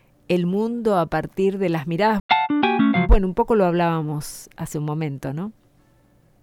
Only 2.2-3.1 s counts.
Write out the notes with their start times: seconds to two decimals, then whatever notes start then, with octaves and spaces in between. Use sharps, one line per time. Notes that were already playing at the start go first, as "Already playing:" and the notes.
2.31 F5 F#5 A5
2.50 D4
2.63 A#3 F#4 G4 G5 G#5
2.79 A3 C#4
2.94 C#2 F3 F#3 F5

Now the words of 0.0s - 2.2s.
el mundo a partir de las miradas?